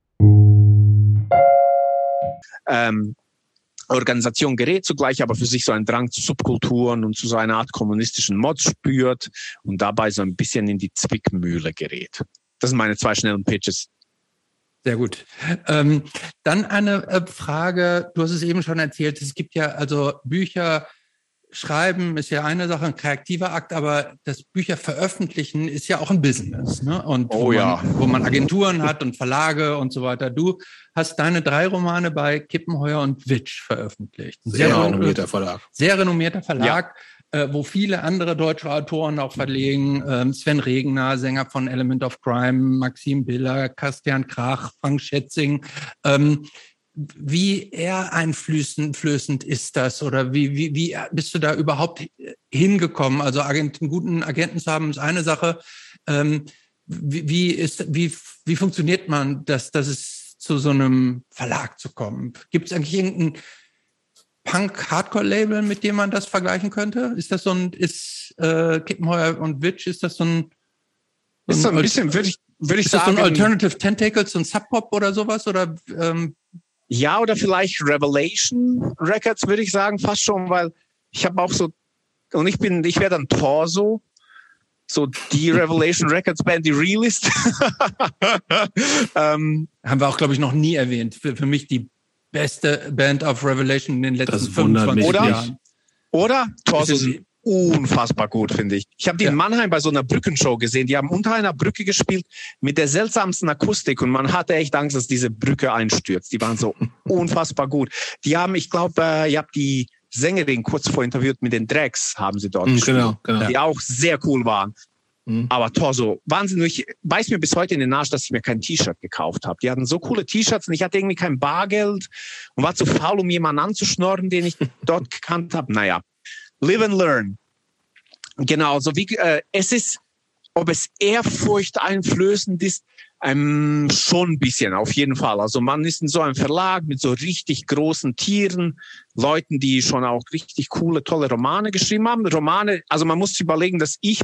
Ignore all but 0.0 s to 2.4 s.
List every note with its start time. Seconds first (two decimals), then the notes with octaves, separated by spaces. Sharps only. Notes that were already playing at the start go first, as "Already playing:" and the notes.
0.20 G#2
1.31 C#5 F5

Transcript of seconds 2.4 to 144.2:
ähm, Organisation gerät, zugleich aber für sich so einen Drang zu Subkulturen und zu so einer Art kommunistischen Mod spürt und dabei so ein bisschen in die Zwickmühle gerät. Das sind meine zwei schnellen Pitches. Sehr gut. Ähm, dann eine äh, Frage, du hast es eben schon erzählt, es gibt ja also Bücher, Schreiben ist ja eine Sache, ein kreativer Akt, aber das Bücher veröffentlichen ist ja auch ein Business. Ne? Und oh, wo, ja. man, wo man Agenturen hat und Verlage und so weiter. Du hast deine drei Romane bei Kippenheuer und Witsch veröffentlicht. Sehr, sehr renommierter Verlag. Sehr renommierter Verlag. Ja. Äh, wo viele andere deutsche Autoren auch verlegen, ähm, Sven Regner, Sänger von Element of Crime, Maxim Biller, Christian Krach, Frank Schätzing. Ähm, wie eher einflößend ist das oder wie, wie, wie bist du da überhaupt hingekommen? Also Agenten, guten Agenten zu haben ist eine Sache. Ähm, wie, wie, ist, wie, wie funktioniert man, dass, dass es zu so einem Verlag zu kommen? Gibt es eigentlich irgendein Punk-Hardcore-Label, mit dem man das vergleichen könnte? Ist das so ein, ist äh, Kippenheuer und Witch, ist das so ein, so ist so ein bisschen, würde ich, würde ich ist sagen. Ist das so ein Alternative Tentacles, so ein Sub-Pop oder sowas? Oder ähm, ja, oder vielleicht Revelation Records, würde ich sagen, fast schon, weil ich habe auch so, und ich bin, ich wäre dann Torso, so die Revelation Records Band, die Realist. ähm, Haben wir auch, glaube ich, noch nie erwähnt. Für, für mich die beste Band of Revelation in den letzten 25 Jahren. Oder? Torso unfassbar gut, finde ich. Ich habe die ja. in Mannheim bei so einer Brückenshow gesehen. Die haben unter einer Brücke gespielt mit der seltsamsten Akustik und man hatte echt Angst, dass diese Brücke einstürzt. Die waren so unfassbar gut. Die haben, ich glaube, äh, ihr habt die Sängerin kurz vor interviewt mit den Drags, haben sie dort mhm, gespielt, genau, genau. die auch sehr cool waren. Mhm. Aber Torso, wahnsinnig, weiß mir bis heute in den Arsch, dass ich mir kein T-Shirt gekauft habe. Die hatten so coole T-Shirts und ich hatte irgendwie kein Bargeld und war zu faul, um jemanden anzuschnorren, den ich dort gekannt habe. Naja, Live and learn. Genau, so wie äh, es ist, ob es ehrfurcht einflößend ist, Ähm, schon ein bisschen, auf jeden Fall. Also man ist in so einem Verlag mit so richtig großen Tieren, Leuten, die schon auch richtig coole, tolle Romane geschrieben haben. Romane, also man muss sich überlegen, dass ich